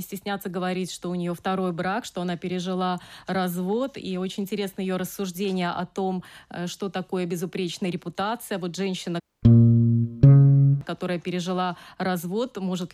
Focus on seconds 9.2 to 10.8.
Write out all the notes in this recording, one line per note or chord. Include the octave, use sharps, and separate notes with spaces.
A#2
C#3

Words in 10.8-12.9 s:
которая пережила развод, может